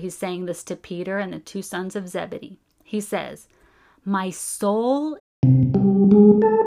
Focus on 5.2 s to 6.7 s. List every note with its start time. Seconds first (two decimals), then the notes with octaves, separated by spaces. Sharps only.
5.43 C3
5.75 G3
6.11 G#3
6.42 A4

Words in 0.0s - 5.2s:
he's saying this to Peter and the two sons of Zebedee. He says, My soul